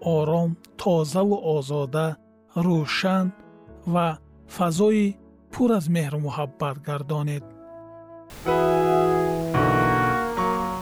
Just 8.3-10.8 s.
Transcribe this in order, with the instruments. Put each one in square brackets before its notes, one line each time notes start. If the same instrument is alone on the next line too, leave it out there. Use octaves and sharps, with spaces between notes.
[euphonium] E3 [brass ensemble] F#4 G#4 [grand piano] B4 F#5 [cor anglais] E5
[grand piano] B1 D3 [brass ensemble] A#3 [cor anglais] F#4
[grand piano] F#3 C#6